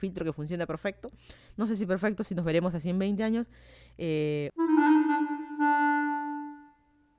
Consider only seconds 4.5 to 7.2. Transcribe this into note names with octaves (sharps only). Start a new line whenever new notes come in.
E4
D#4
D4
D#4
D4
D4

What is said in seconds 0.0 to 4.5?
filtro que funciona perfecto. No sé si perfecto, si nos veremos así en 20 años, eh,